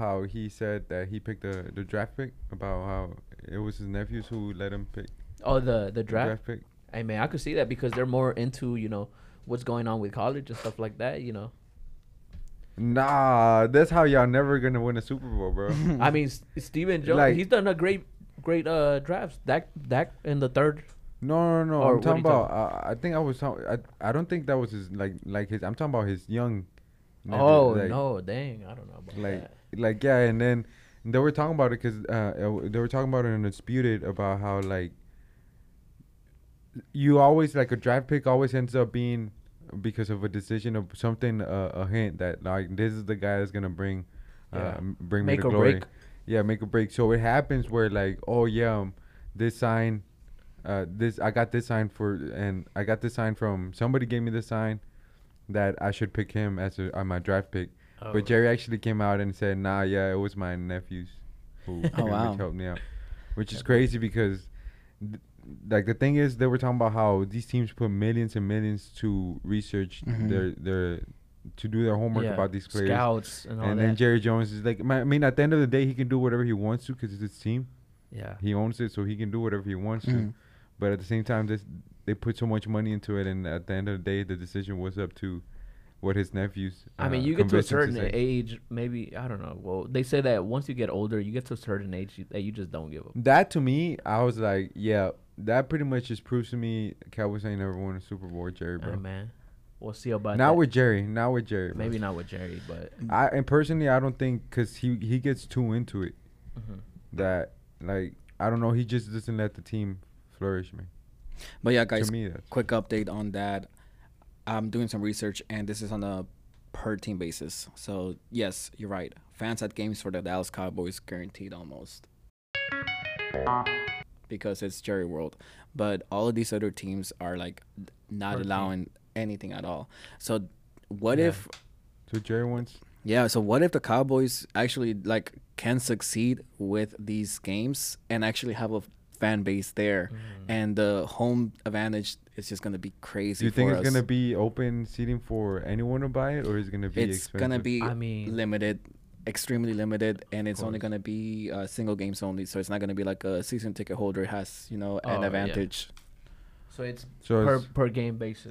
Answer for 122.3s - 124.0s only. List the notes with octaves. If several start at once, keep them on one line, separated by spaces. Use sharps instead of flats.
C#5
C#4
F#5
D#5
G#4
C2
B2
G#4
F#5